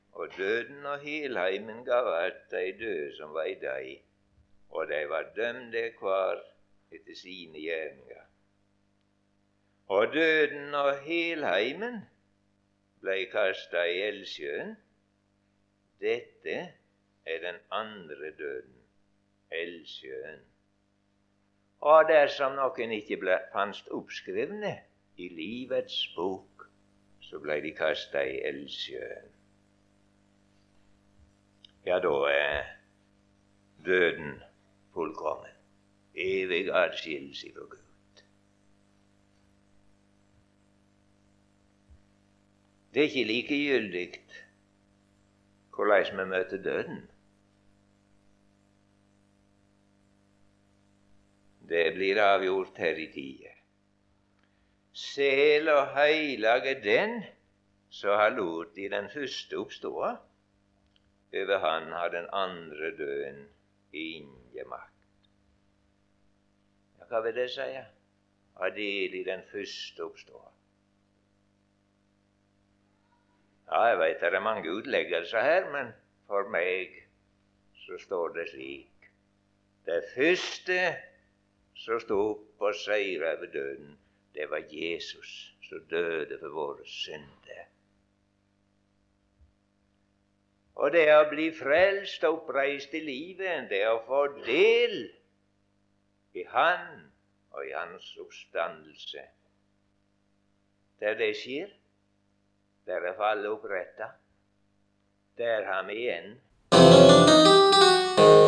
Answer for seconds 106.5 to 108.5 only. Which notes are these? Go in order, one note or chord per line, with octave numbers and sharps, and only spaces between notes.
F2 C3 E3 C4
C#4
D4
D#4
G4
G4
F#4
G#2 D#3